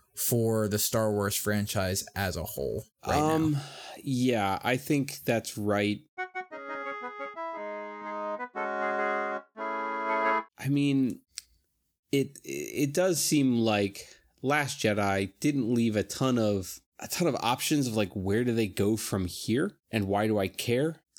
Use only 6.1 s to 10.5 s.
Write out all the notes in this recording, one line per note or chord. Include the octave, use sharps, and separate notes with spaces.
F#4 F#5
F#4 F#5
C#4 D#4 G#4 D#5
D#4 D#5
C#4 C#5
B3 B4
C#4 C#5
E4 E5
G#3 D#4 G#4
G#4
B3 B4
G#3 C#4 F#4 A4
G#4
G#4
A3 C#4 E4 G#4
A4
C#4 C#5